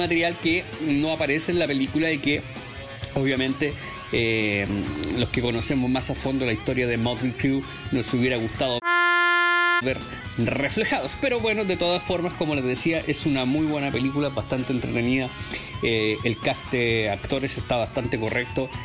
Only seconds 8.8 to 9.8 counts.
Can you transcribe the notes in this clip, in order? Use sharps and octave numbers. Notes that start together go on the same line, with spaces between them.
F4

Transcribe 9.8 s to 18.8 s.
ver reflejados. Pero bueno, de todas formas, como les decía, es una muy buena película, bastante entretenida. Eh, el cast de actores está bastante correcto